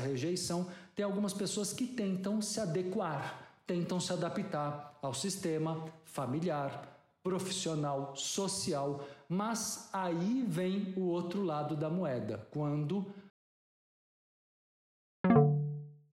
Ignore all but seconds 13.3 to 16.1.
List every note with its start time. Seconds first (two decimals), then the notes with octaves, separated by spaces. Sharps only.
15.24 F#3
15.30 A#3
15.36 D3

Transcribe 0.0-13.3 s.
rejeição, tem algumas pessoas que tentam se adequar, tentam se adaptar ao sistema familiar, profissional, social, mas aí vem o outro lado da moeda, quando